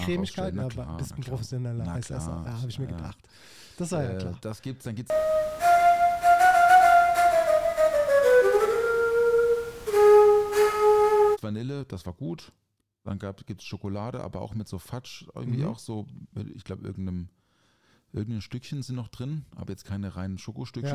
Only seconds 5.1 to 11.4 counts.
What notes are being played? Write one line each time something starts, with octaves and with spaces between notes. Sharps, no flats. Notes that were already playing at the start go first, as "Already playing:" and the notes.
Already playing: D#5
F5
F5
F#5
F5
F#5
F5
F5
E5
D#5
E5
D#5
D5
C#5
B4
G4
G#4
A4
A#4
A4
G#4
G#4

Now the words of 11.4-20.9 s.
es Vanille, das war gut. Dann gibt es Schokolade, aber auch mit so Fatsch, irgendwie Mhm. auch so, ich glaube, irgendeinem, irgendein Stückchen sind noch drin, aber jetzt keine reinen Schokostückchen,